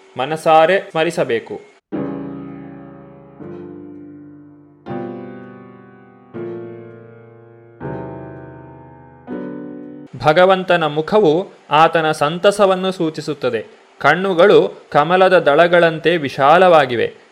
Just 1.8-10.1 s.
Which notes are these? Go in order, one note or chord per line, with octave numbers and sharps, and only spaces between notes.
C#2 C#3 E3 G3
G2 D3 F3
B2 G3 C4 F4
A#2 F3 A3
E2 C3 D#3 F#3
D3 F#3 B3